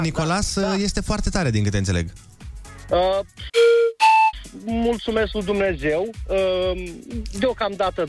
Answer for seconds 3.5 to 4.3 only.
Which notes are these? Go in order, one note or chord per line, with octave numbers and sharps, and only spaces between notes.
A#4
A5